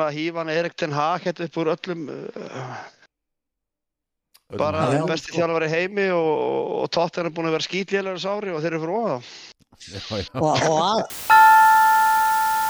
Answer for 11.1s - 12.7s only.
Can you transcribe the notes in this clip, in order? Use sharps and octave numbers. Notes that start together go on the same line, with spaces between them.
A5 E6 F6 A6